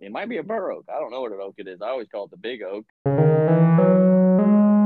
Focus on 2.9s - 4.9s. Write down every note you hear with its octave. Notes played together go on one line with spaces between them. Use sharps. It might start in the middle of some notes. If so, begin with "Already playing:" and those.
C#3
D#3
E3
F#3
G#3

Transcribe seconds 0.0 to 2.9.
It might be a bur oak. I don't know what an oak it is. I always call it the big oak.